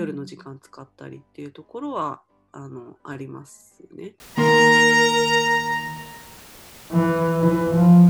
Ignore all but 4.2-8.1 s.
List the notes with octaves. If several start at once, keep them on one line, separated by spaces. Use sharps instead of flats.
D#3 A#3 A#4 A#5 C6
E3
E3
F3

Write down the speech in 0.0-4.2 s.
夜の時間使ったりっていうところは、あの、ありますよね。